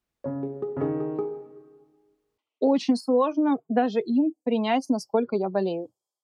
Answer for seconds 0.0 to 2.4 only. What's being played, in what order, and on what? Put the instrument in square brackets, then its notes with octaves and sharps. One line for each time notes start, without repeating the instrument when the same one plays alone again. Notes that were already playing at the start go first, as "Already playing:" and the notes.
[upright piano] C#3 [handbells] C#5
[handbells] G#4
G#4
[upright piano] C#3
[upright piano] D#3 [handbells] G#4
[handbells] G#4
G#4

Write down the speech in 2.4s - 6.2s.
Очень сложно даже им принять, насколько я болею.